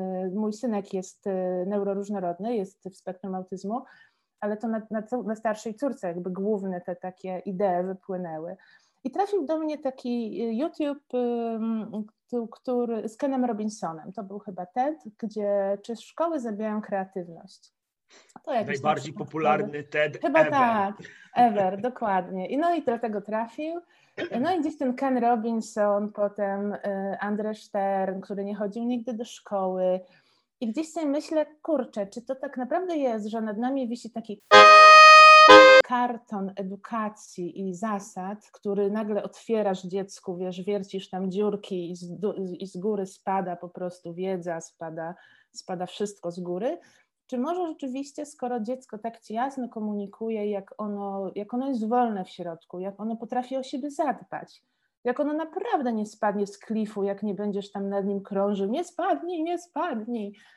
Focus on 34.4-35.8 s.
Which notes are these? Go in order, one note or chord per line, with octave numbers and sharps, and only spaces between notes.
G#4 C5 D#5
D#4 G#4 C5